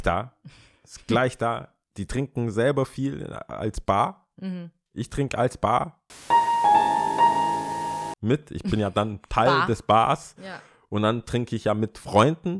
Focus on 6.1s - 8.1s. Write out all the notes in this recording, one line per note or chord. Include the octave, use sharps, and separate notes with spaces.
A#5
G#5
A5
A#5